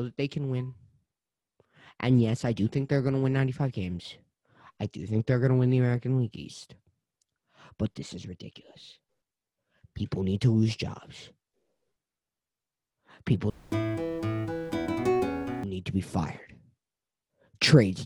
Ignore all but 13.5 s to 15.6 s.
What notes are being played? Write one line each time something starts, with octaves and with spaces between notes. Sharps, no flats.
A2 E4
E3
A2
E3
E2 E4
E4
B2
F#4
E2 C#4
B2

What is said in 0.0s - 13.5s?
that they can win. And yes, I do think they're going to win 95 games. I do think they're going to win the American League East. But this is ridiculous. People need to lose jobs. People